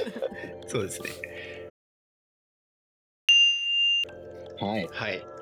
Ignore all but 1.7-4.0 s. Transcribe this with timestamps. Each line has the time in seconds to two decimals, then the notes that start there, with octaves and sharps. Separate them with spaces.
3.29 F7